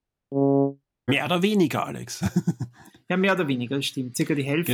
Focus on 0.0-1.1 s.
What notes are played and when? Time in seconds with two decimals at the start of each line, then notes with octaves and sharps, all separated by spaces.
0.33 C#3